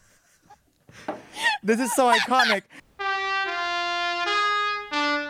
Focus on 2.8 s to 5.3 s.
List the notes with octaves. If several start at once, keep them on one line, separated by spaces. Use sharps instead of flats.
G4
F4
G#4
D4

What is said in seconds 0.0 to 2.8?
This is so iconic.